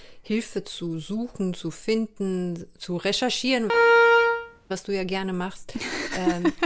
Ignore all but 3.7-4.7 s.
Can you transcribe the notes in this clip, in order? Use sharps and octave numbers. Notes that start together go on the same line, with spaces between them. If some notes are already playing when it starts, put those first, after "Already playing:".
Already playing: A#4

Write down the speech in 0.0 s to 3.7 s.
Hilfe zu suchen, zu finden, zu recherchieren,